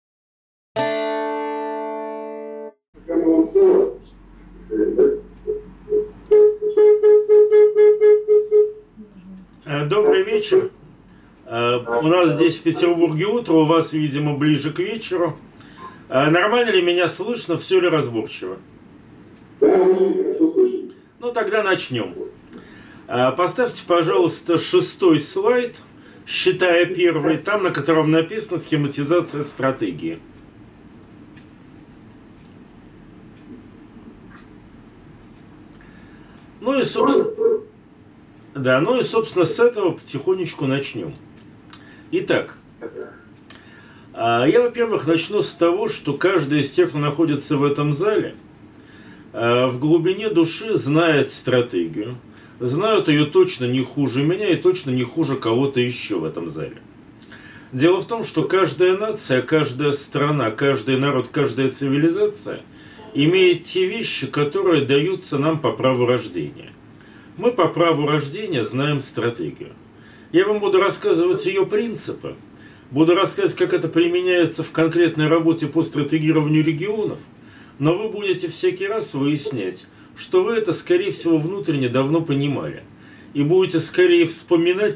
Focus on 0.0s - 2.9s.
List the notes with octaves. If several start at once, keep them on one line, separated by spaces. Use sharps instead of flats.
A3 D4